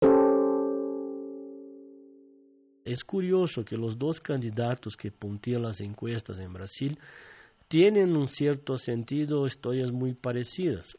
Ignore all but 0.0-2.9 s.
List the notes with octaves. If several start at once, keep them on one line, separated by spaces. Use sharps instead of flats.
C#4 G4 A4 C5